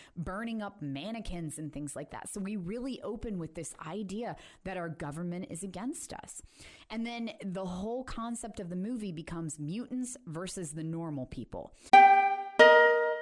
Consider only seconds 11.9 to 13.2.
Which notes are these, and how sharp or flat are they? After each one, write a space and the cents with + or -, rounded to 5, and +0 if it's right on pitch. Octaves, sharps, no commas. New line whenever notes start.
G4 +30 G5 +0
A#4 +20 D#5 +0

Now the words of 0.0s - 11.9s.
burning up mannequins mannequins and things like that. So we really open with this idea that our government is against us. And then the whole concept of the movie becomes mutants versus the normal people.